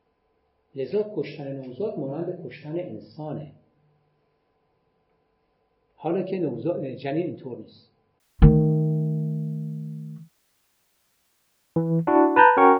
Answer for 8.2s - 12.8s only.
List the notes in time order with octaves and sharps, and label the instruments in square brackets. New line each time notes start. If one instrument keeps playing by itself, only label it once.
[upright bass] D#3 A3
[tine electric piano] E3
D4 E4 F#4
B4 A5 A#5 G6
C#4 F#4 A#4 C#5 G5 C#6